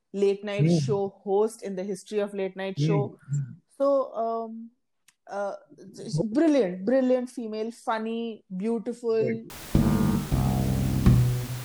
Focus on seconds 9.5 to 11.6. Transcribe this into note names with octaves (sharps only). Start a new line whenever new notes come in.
G1 D#2 A2
F#1 C2
B2